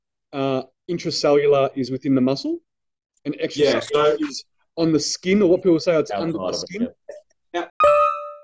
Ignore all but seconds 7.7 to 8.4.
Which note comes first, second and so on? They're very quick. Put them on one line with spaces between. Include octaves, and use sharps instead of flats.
D#6 D5 E6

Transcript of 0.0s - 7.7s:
uh, intracellular is within the muscle and extracellular yeah, so is on the skin, or what people say it's under the skin? It, yeah.